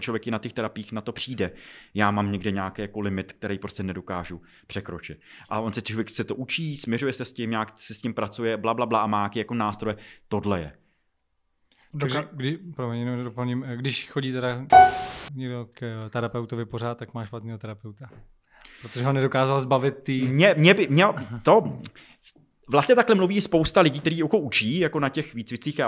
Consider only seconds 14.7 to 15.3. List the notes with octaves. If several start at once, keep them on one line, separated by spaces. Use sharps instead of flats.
F#5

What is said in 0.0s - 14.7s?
člověk i na těch terapiích na to přijde. Já mám někde nějaký jako limit, který prostě nedokážu překročit. A on se člověk se to učí, směřuje se s tím, nějak se s tím pracuje, bla, bla, bla a má nějaký jako nástroje. Tohle je. Takže, kdy, promiň, jenom doplním, když chodí teda